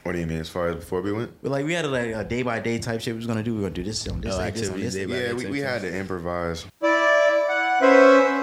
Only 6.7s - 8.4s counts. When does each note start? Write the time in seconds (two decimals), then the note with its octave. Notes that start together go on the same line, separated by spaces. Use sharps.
6.83 E4 D5
7.49 F#5
7.82 C#4 B4 C5 E5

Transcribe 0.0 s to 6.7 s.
What do you mean as far as before we went? But like we had a, like a day by day type shit. We was gonna do. We were gonna do this on this, Oh, like, this on activities this. day Yeah, day we, we had to improvise.